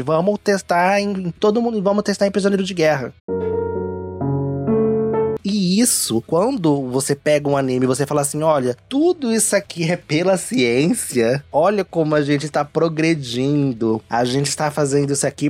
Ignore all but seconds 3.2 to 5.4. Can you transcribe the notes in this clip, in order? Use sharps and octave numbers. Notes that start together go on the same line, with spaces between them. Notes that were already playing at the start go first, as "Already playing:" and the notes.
F#2 A#4
A4
A#4
F#3
C#3
A3
A4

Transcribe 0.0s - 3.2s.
Vamos testar em todo mundo, vamos testar em prisioneiro de guerra.